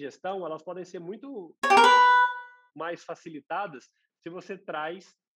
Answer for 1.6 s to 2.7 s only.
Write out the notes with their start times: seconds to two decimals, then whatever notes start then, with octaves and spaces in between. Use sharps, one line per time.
1.63 C#5
1.70 G4
1.77 A#4
1.84 B4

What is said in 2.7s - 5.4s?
mais facilitadas se você traz